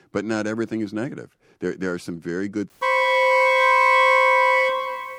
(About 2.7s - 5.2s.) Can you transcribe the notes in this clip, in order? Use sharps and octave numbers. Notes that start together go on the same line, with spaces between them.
C5 B5 C#6